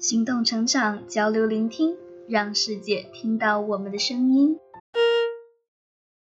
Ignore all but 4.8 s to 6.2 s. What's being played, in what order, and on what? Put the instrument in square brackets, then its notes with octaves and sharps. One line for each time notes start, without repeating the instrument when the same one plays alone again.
[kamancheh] A#4